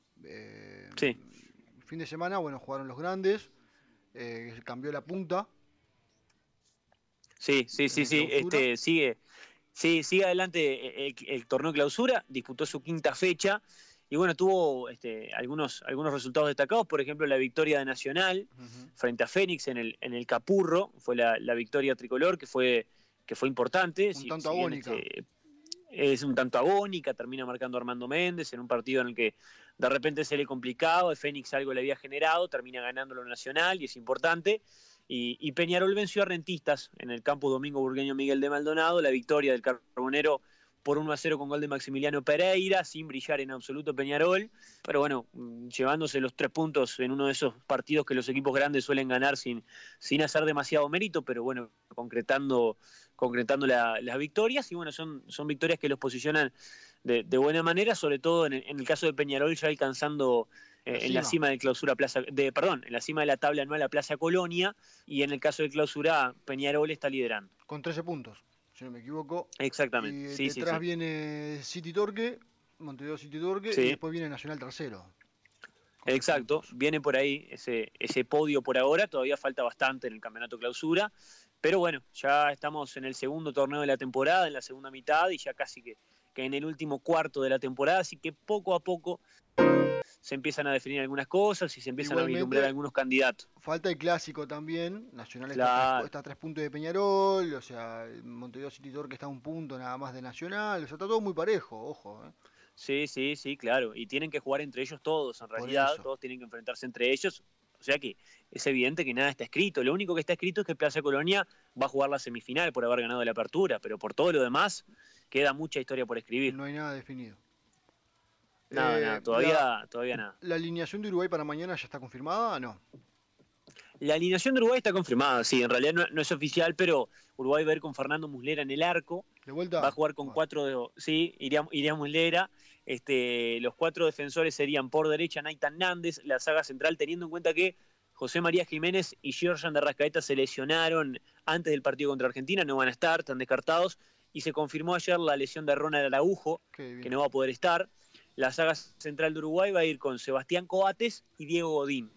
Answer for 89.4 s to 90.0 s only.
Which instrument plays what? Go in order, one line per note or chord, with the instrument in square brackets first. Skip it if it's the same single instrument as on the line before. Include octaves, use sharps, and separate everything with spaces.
[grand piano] C#3 F3 A#3 D#4 A#4 C5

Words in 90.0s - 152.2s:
se empiezan a definir algunas cosas y se empiezan Igualmente, a vislumbrar algunos candidatos. Falta el clásico también, Nacional claro. está, a tres puntos de Peñarol, o sea, Montevideo City Torque está a un punto nada más de Nacional, o sea, está todo muy parejo, ojo. ¿eh? Sí, sí, sí, claro, y tienen que jugar entre ellos todos, en realidad, todos tienen que enfrentarse entre ellos, o sea que es evidente que nada está escrito, lo único que está escrito es que Plaza Colonia va a jugar la semifinal por haber ganado la apertura, pero por todo lo demás queda mucha historia por escribir. No hay nada definido. No, eh, no, todavía, la, todavía nada. ¿La alineación de Uruguay para mañana ya está confirmada o no? La alineación de Uruguay está confirmada, sí, en realidad no, no, es oficial, pero Uruguay va a ir con Fernando Muslera en el arco. ¿De vuelta? Va a jugar con bueno. cuatro de. Sí, iría, iría Muslera. Este, los cuatro defensores serían por derecha Naitan Nández, la saga central, teniendo en cuenta que José María Jiménez y Georgian de Rascaeta se lesionaron antes del partido contra Argentina, no van a estar, están descartados. Y se confirmó ayer la lesión de Ronald Araujo, que no va a poder estar. La saga central de Uruguay va a ir con Sebastián Coates y Diego Godín.